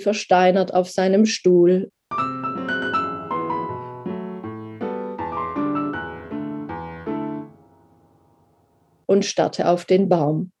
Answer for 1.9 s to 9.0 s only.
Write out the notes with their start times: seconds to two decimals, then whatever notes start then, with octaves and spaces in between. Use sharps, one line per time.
2.11 D6
2.18 C3 E6
2.44 E6
2.55 F#3 C4
2.69 F#6
2.82 F#6
2.93 F#2 E6
3.31 E3 B3 C6
3.50 B5
3.69 B2
4.06 F#3 A3
4.43 A2
4.81 G3 B3 F#4 A4
5.18 E2 A5
5.32 D6
5.37 C6
5.56 D3 G3 D4 D6
5.75 E6
5.93 E2 F#6
6.31 D3 A3
6.69 E2
7.06 D3 A3 E4 A4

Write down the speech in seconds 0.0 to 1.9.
versteinert auf seinem Stuhl